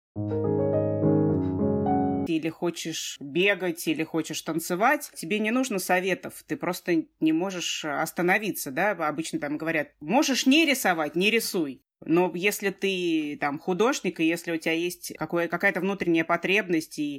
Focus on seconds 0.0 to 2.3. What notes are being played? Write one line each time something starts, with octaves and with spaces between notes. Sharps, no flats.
G#2
A#4
D#3 G#3 C#4 G#4
C#5
G#2 D#5
D#3 G#3 C#4
F#2
C#3 G#3 C#4
F#2 F#5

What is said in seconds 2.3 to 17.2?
или хочешь бегать, или хочешь танцевать, тебе не нужно советов, ты просто не можешь остановиться, да, обычно там говорят, можешь не рисовать, не рисуй. Но если ты там художник, и если у тебя есть какая-то внутренняя потребность, и,